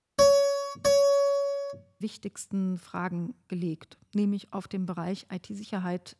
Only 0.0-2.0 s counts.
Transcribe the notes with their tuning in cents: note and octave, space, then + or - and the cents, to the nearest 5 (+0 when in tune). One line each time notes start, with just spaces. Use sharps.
C#5 +20
C#5 +20